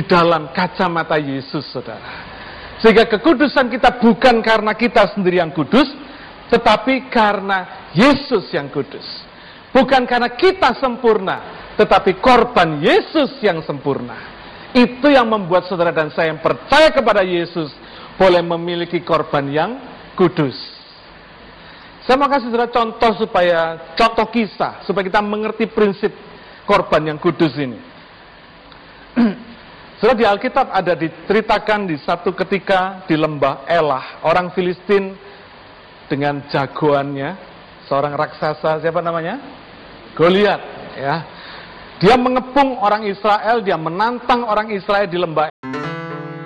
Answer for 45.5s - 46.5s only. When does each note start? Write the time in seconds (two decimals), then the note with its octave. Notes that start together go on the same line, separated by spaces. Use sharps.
45.63 C3
45.73 D3
45.83 E3
46.10 D3